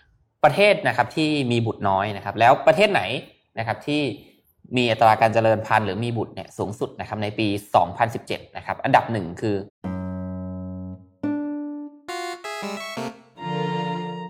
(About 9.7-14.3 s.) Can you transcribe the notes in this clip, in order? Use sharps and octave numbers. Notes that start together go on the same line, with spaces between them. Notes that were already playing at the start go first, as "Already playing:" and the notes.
F#2
D4
F4 F#4 F5
G#4 E5
G3 G#3 E6
E5 C#6
C3 A3 A#3
D3 F3 F4 A#4 A#5